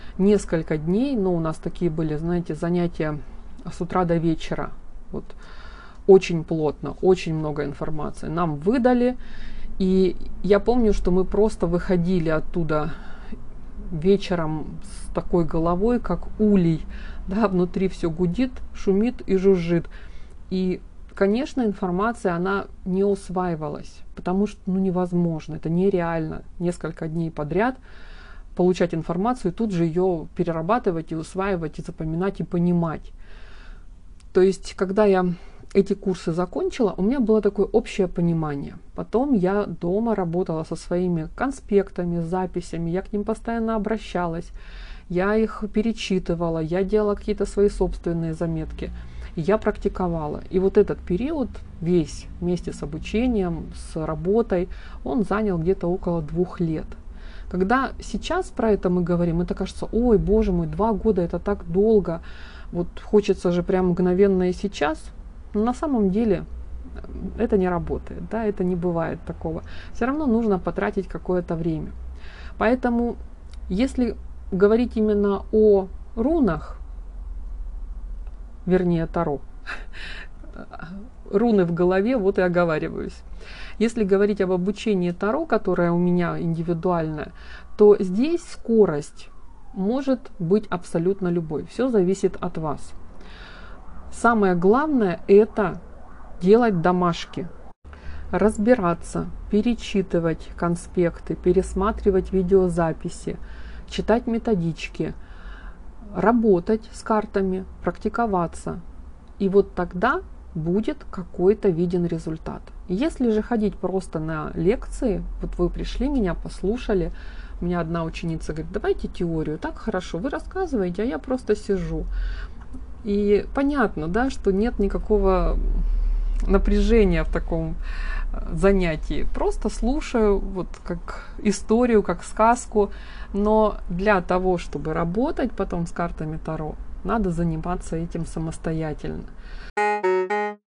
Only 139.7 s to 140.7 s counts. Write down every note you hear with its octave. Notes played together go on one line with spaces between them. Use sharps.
G#3
F#3
G#3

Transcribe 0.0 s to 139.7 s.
несколько дней, ну, у нас такие были, знаете, занятия с утра до вечера, вот, очень плотно, очень много информации. Нам выдали, и я помню, что мы просто выходили оттуда вечером с такой головой, как улей, да, внутри все гудит, шумит и жужжит. И Конечно, информация, она не усваивалась, потому что ну, невозможно, это нереально несколько дней подряд получать информацию и тут же ее перерабатывать и усваивать, и запоминать, и понимать. То есть, когда я эти курсы закончила, у меня было такое общее понимание. Потом я дома работала со своими конспектами, записями, я к ним постоянно обращалась, я их перечитывала, я делала какие-то свои собственные заметки– я практиковала. И вот этот период весь вместе с обучением, с работой, он занял где-то около двух лет. Когда сейчас про это мы говорим, это кажется, ой, боже мой, два года это так долго, вот хочется же прям мгновенно и сейчас. Но на самом деле э, это не работает, да, это не бывает такого. Все равно нужно потратить какое-то время. Поэтому, если говорить именно о рунах, вернее Таро. Руны в голове, вот и оговариваюсь. Если говорить об обучении Таро, которое у меня индивидуальное, то здесь скорость может быть абсолютно любой. Все зависит от вас. Самое главное это делать домашки, разбираться, перечитывать конспекты, пересматривать видеозаписи, читать методички– работать с картами, практиковаться. И вот тогда будет какой-то виден результат. Если же ходить просто на лекции, вот вы пришли, меня послушали, у меня одна ученица говорит, давайте теорию, так хорошо, вы рассказываете, а я просто сижу. И понятно, да, что нет никакого напряжения в таком э, занятии. Просто слушаю вот как историю, как сказку. Но для того, чтобы работать потом с картами Таро, надо заниматься этим самостоятельно.